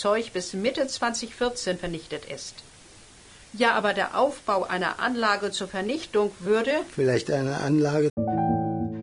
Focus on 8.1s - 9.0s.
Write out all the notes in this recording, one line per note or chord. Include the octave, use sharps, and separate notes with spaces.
A2 D5
F#5
E3
G5
A2
E3
A2